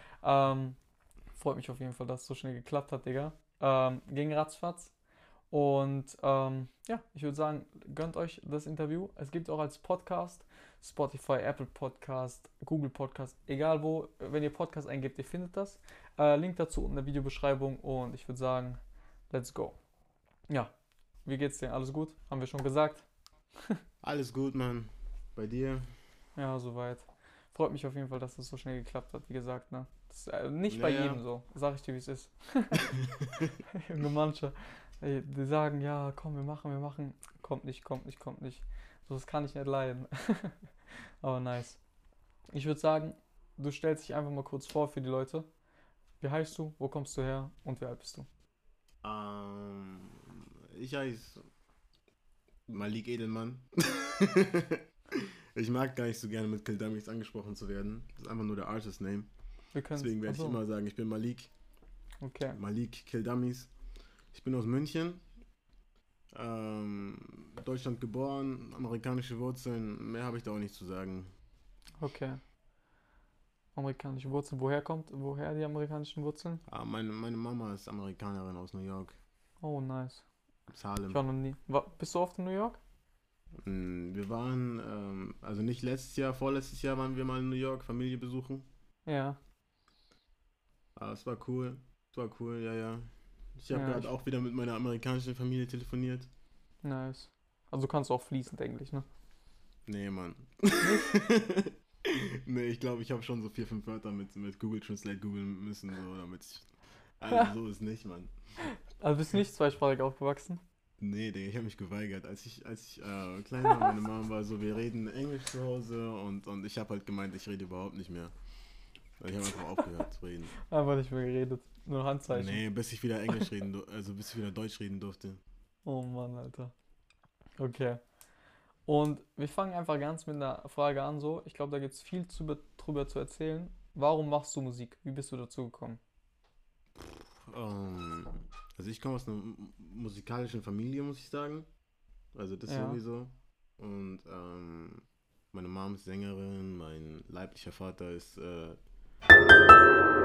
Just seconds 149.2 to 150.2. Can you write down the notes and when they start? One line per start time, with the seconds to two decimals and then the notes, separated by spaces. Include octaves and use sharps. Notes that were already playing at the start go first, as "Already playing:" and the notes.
149.30 A6
149.49 G6
149.69 E6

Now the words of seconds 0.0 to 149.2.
Ähm, freut mich auf jeden Fall, dass es so schnell geklappt hat, Digga. Ähm, ging ratzfatz. Und ähm, ja, ich würde sagen, gönnt euch das Interview. Es gibt auch als Podcast, Spotify, Apple Podcast, Google Podcast, egal wo. Wenn ihr Podcast eingebt, ihr findet das. Äh, Link dazu in der Videobeschreibung. Und ich würde sagen, let's go. Ja, wie geht's dir? Alles gut? Haben wir schon gesagt? Alles gut, Mann. Bei dir? Ja, soweit. Freut mich auf jeden Fall, dass das so schnell geklappt hat, wie gesagt, ne? Das äh, nicht Ja, bei jedem so, sag ich dir, wie es ist. Junge manche, ey, die sagen, ja, komm, wir machen, wir machen. Kommt nicht, kommt nicht, kommt nicht. So, das kann ich nicht leiden. Aber nice. Ich würde sagen, du stellst dich einfach mal kurz vor für die Leute. Wie heißt du, wo kommst du her und wie alt bist du? Ähm, ich heiße Malik Edelmann. ich mag gar nicht so gerne mit Kill Dummies angesprochen zu werden. Das ist einfach nur der Artist-Name. Deswegen werde ich Achso, immer sagen, ich bin Malik. Okay. Malik Kill Dummies. Ich bin aus München. Ähm, Deutschland geboren, amerikanische Wurzeln. Mehr habe ich da auch nicht zu sagen. Okay. Amerikanische Wurzeln. Woher kommt, woher die amerikanischen Wurzeln? Ah, meine, meine Mama ist Amerikanerin aus New York. Oh, nice. Ich war Salem. noch nie. Wa- Bist du oft in New York? Mm, Wir waren, ähm, also nicht letztes Jahr, vorletztes Jahr waren wir mal in New York, Familie besuchen. Ja. Aber es war cool. Es war cool, ja, ja. Ich habe Ja, gerade auch wieder mit meiner amerikanischen Familie telefoniert. Nice. Also kannst du auch fließend Englisch, ne? Nee, Mann. nee, ich glaube, ich habe schon so vier, fünf Wörter mit, mit Google Translate googeln müssen, so, damit ich. Also, so ist nicht, Mann. Also bist du nicht zweisprachig aufgewachsen? Nee, Digga, ich habe mich geweigert. Als ich, als ich äh, klein war, meine Mama war so, wir reden Englisch zu Hause und, und ich habe halt gemeint, ich rede überhaupt nicht mehr. Ich habe einfach aufgehört zu reden. Einfach nicht mehr geredet. Nur Handzeichen. Nee, bis ich wieder Englisch reden, also bis ich wieder Deutsch reden durfte. Oh Mann, Alter. Okay. Und wir fangen einfach ganz mit einer Frage an, so. Ich glaube, da gibt es viel zu, drüber zu erzählen. Warum machst du Musik? Wie bist du dazu gekommen? Ähm, also ich komme aus einer musikalischen Familie, muss ich sagen. Also das Ja. sowieso. Und ähm, meine Mom ist Sängerin, mein leiblicher Vater ist äh,